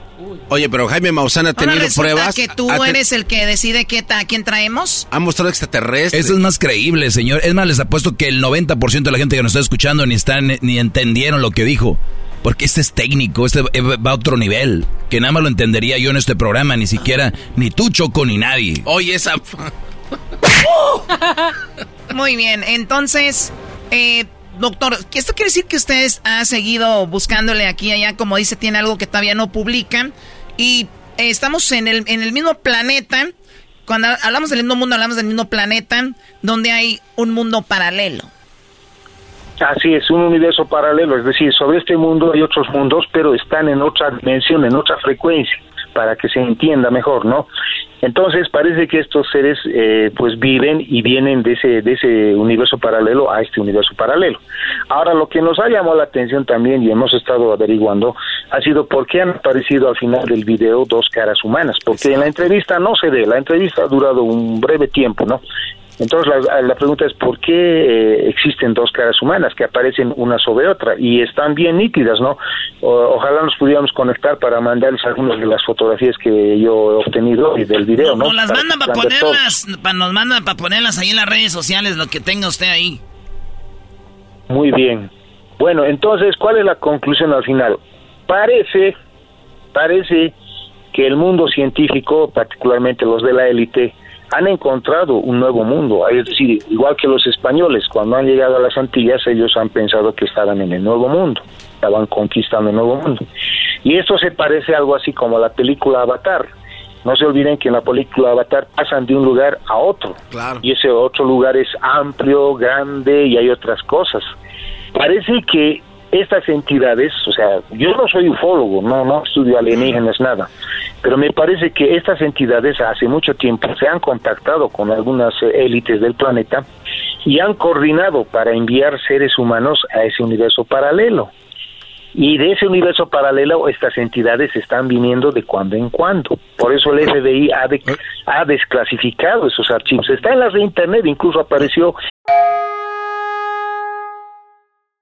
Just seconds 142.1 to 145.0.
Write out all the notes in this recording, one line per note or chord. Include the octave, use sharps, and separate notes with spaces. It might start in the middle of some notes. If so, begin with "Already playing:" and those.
G#4 F5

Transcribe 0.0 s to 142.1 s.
Oye, pero Jaime Maussan ha tenido pruebas. que tú eres el que decide qué a quién traemos? Ha mostrado extraterrestres. Eso es más creíble, señor. Es más, les apuesto que el 90% de la gente que nos está escuchando ni están ni entendieron lo que dijo. Porque este es técnico, este va a otro nivel. Que nada más lo entendería yo en este programa, ni siquiera, ni tú, Choco, ni nadie. Oye, esa... Muy bien, entonces, eh, doctor, ¿esto quiere decir que ustedes ha seguido buscándole aquí y allá? Como dice, tiene algo que todavía no publican. Y eh, estamos en el, en el mismo planeta. Cuando hablamos del mismo mundo, hablamos del mismo planeta, donde hay un mundo paralelo. Así es, un universo paralelo, es decir, sobre este mundo hay otros mundos, pero están en otra dimensión, en otra frecuencia, para que se entienda mejor, ¿no? Entonces parece que estos seres eh, pues viven y vienen de ese, de ese universo paralelo a este universo paralelo. Ahora lo que nos ha llamado la atención también y hemos estado averiguando ha sido por qué han aparecido al final del video dos caras humanas, porque en la entrevista no se ve, la entrevista ha durado un breve tiempo, ¿no? Entonces la, pregunta es por qué eh, existen dos caras humanas que aparecen una sobre otra y están bien nítidas, ¿no? ojalá nos pudiéramos conectar para mandarles algunas de las fotografías que yo he obtenido y del video, ¿no? Nos las mandan para ponerlas, nos mandan para ponerlas ahí en las redes sociales, lo que tenga usted ahí. Muy bien. Bueno, entonces, ¿cuál es la conclusión al final? Parece, parece que el mundo científico, particularmente los de la élite, han encontrado un nuevo mundo, es decir, igual que los españoles, cuando han llegado a las Antillas, ellos han pensado que estaban en el nuevo mundo, estaban conquistando el nuevo mundo. Y esto se parece algo así como la película Avatar. No se olviden que en la película Avatar pasan de un lugar a otro. Y ese otro lugar es amplio, grande y hay otras cosas. Parece que estas entidades, o sea, yo no soy ufólogo, no, no estudio alienígenas, nada, pero me parece que estas entidades hace mucho tiempo se han contactado con algunas élites del planeta y han coordinado para enviar seres humanos a ese universo paralelo. Y de ese universo paralelo estas entidades están viniendo de cuando en cuando. Por eso el FBI ha, ha desclasificado esos archivos. Está en las de Internet, incluso apareció